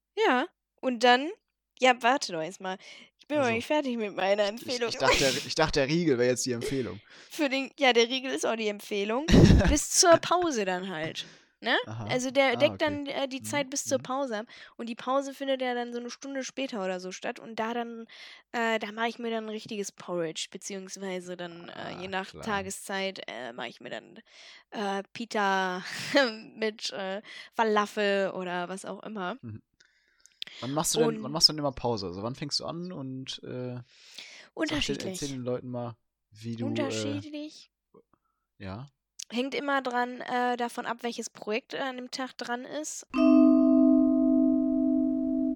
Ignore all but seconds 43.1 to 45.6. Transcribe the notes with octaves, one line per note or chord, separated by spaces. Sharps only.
C4 D#4 E5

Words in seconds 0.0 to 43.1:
ja. Und dann, ja, warte doch erstmal. Ich bin noch Also, nicht fertig mit meiner Ich, Empfehlung. ich, dachte, der, ich dachte, der Riegel wäre jetzt die Empfehlung. Für den, ja, der Riegel ist auch die Empfehlung. Bis zur Pause dann halt. Ne? Aha. Also der Ah, deckt okay. dann äh, die Mhm, Zeit bis zur mhm. Pause ab. Und die Pause findet ja dann so eine Stunde später oder so statt. Und da dann, äh, da mache ich mir dann ein richtiges Porridge, beziehungsweise dann, äh, je Ah, nach klar. Tageszeit, äh, mache ich mir dann äh, Pita mit äh, Falafel oder was auch immer. Wann machst du denn, Und- wann machst du denn immer Pause? Also wann fängst du an und äh, Unterschiedlich. erzähl den Leuten mal, wie du. Äh, Unterschiedlich. ja. Hängt immer dran äh, davon ab, welches Projekt an dem Tag dran ist.